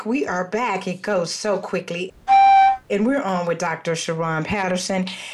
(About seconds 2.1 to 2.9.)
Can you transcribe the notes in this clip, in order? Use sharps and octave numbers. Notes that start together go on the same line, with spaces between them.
G5